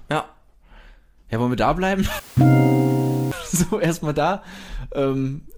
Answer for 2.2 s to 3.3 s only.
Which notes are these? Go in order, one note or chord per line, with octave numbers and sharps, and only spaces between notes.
C3 B3 C#4 D#4 F5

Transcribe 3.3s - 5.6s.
so, erstmal da. Ähm,